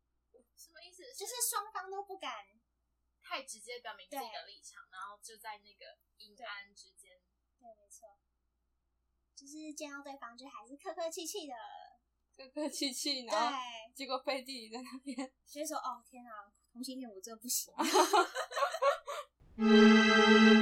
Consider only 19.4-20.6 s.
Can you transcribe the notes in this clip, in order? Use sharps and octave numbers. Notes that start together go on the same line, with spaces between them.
A3 G#4 E6 G6 B6